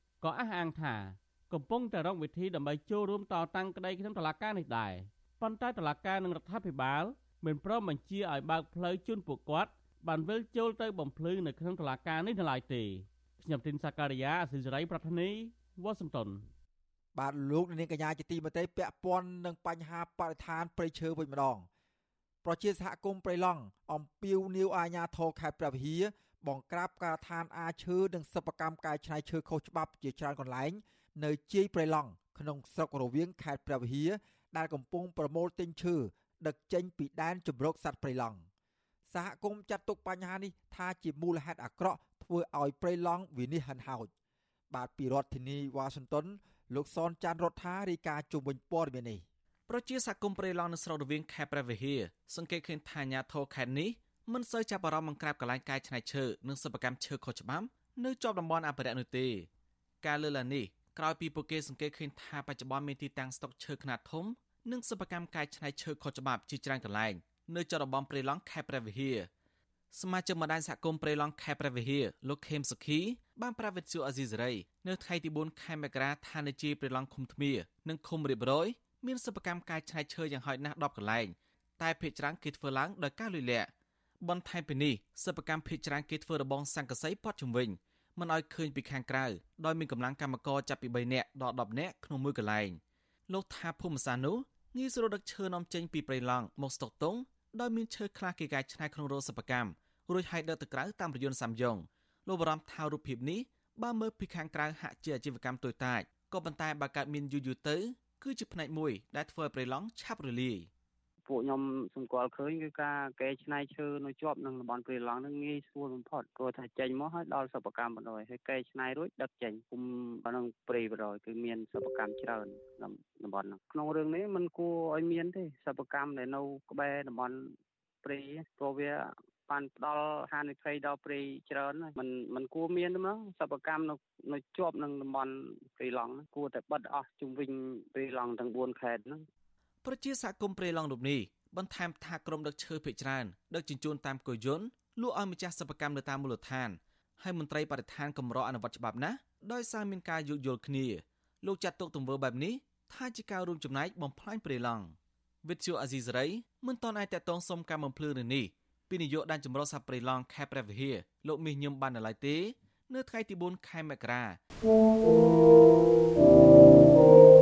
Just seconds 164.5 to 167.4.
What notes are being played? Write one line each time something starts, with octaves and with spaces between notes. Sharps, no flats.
A3
E3 F4 A#4
D#2 C3 D4 E4 D5
D#3 B3 A#4 C5